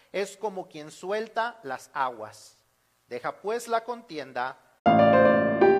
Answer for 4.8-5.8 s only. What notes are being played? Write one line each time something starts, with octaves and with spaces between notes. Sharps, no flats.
A1 F5
D5
C5
A1 D5
G4 G5